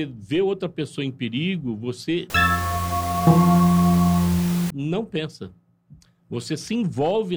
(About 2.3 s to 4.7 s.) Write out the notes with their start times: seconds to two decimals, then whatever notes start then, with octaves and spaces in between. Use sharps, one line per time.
2.34 F2 F5 C#6 E6 G#6 A6
3.27 E3 F3